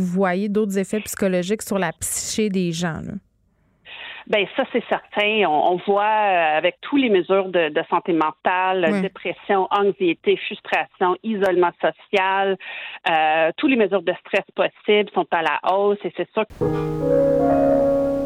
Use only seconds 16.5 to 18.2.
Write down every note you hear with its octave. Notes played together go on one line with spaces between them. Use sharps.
D#3 G#4
C#4 B4
C#5
B4
C#4 F5
D#5
C#5
D#5
C#4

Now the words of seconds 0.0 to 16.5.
voyez d'autres effets psychologiques sur la psyché des gens? Là? Ben ça c'est certain. On, on voit euh, avec tous les mesures de, de santé mentale, Oui. dépression, anxiété, frustration, isolement social, euh, tous les mesures de stress possibles sont à la hausse. Et c'est sûr